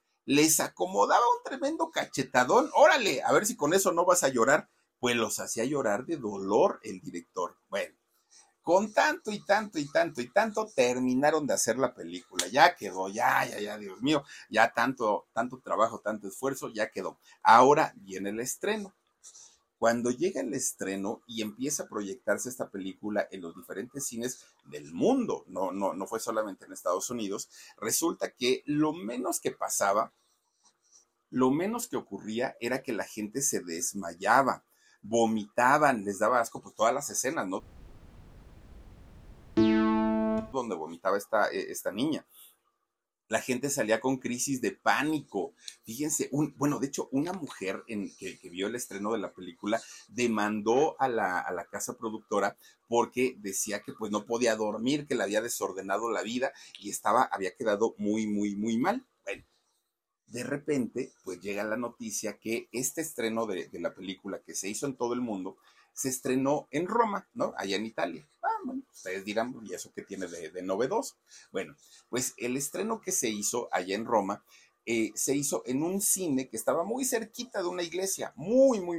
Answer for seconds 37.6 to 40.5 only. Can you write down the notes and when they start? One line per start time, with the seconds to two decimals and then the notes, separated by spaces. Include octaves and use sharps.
39.57 A3 E4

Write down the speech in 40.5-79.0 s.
Donde vomitaba esta, eh, esta niña la gente salía con crisis de pánico. Fíjense, un, bueno, de hecho, una mujer que, vio el estreno de la película demandó a la, casa productora porque decía que pues no podía dormir, que le había desordenado la vida y estaba, había quedado muy, muy, muy mal. De repente, pues llega la noticia que este estreno de, de la película que se hizo en todo el mundo, se estrenó en Roma, ¿no? Allá en Italia. Ah, bueno, ustedes dirán, ¿y eso qué tiene de, novedoso? Bueno, pues el estreno que se hizo allá en Roma eh, se hizo en un cine que estaba muy cerquita de una iglesia, muy, muy,